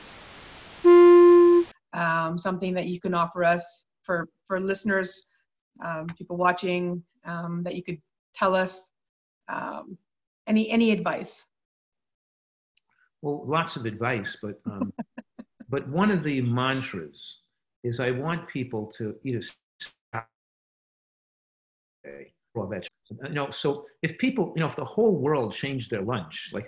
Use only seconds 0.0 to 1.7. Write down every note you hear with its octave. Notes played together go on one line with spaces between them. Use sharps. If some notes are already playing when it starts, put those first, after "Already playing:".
F4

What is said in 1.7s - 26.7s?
um, something that you can offer us for for listeners, um, people watching, um, that you could tell us? Um, any any advice? Well, lots of advice, but um, but one of the mantras is I want people to eat a raw vegetables. You know, so if people, you know, if the whole world changed their lunch, like